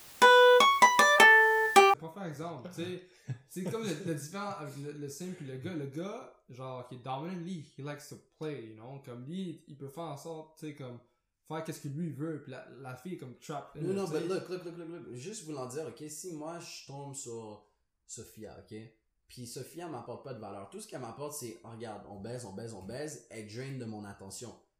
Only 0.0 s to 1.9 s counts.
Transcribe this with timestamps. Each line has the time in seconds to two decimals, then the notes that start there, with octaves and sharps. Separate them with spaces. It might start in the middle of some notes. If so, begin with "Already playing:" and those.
0.22 B4
0.60 C#6
0.82 B5
0.99 D5
1.20 A4
1.76 G4